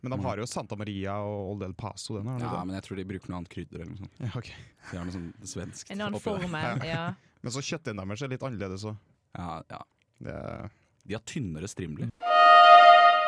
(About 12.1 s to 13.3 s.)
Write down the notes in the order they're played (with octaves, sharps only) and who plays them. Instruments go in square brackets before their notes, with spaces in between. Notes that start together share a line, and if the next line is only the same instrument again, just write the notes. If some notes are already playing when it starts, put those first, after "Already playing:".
[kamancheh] D#5 F5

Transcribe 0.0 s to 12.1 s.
Men de har jo Santa Maria og Old El Paso. Den har de Ja, det? men jeg tror de bruker noe annet krydder eller noe sånt. ja, ok. De har noe sånn svensk En annen formel. Ja. Men så kjøttdeigen deres er litt annerledes òg. Ja, ja. Det er De har tynnere strimler.